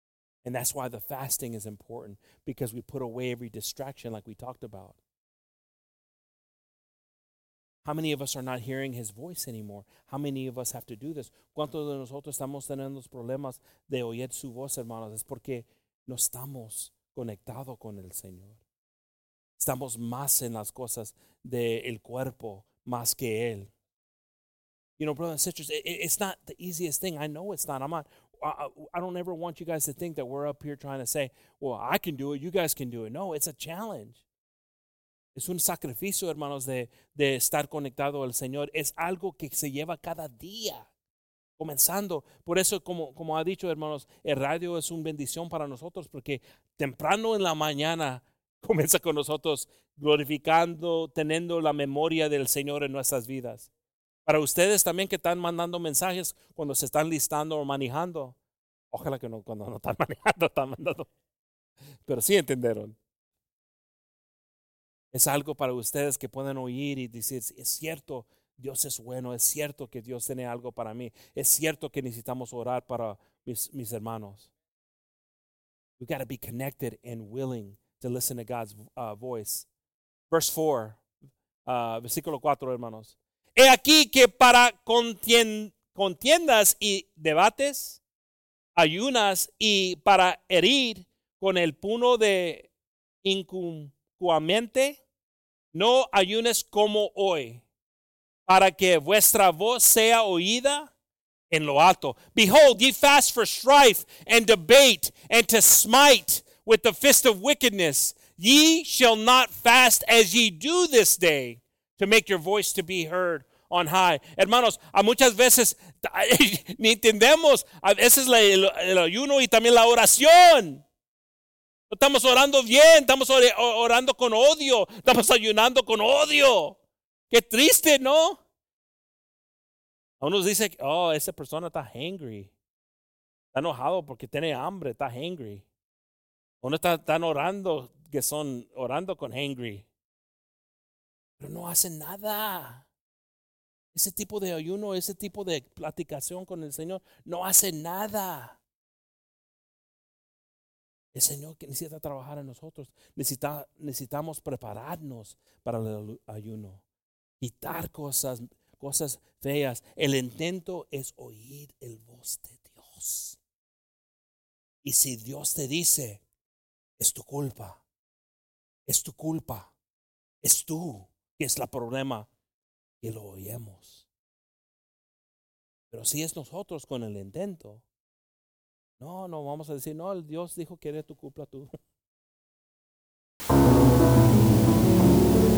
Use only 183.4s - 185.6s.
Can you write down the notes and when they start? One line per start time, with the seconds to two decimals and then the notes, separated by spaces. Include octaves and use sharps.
183.49 C#2
183.66 B2
183.82 B2
184.00 E4
184.16 A2
184.33 G#3
184.49 B1
184.66 A2
184.83 F#3
184.99 C#2
185.17 F#3
185.33 A3